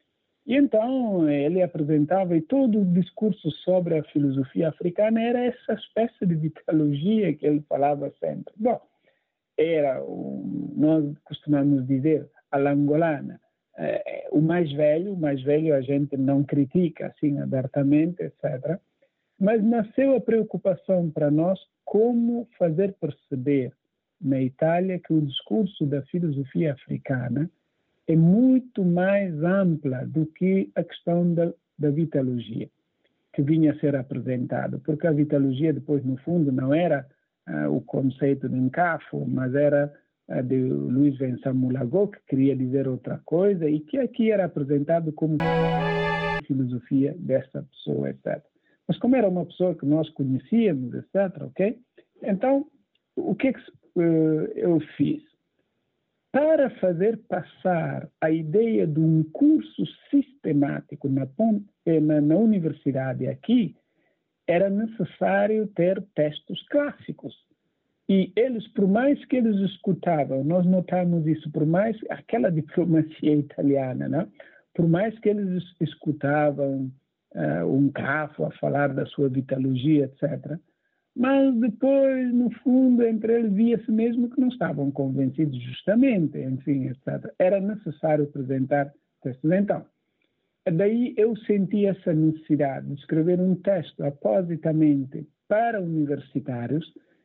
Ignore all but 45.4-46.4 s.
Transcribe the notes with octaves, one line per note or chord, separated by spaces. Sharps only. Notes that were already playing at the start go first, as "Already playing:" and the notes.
Already playing: E3 C#4 E4 B4 F#5
G#4 D5 A5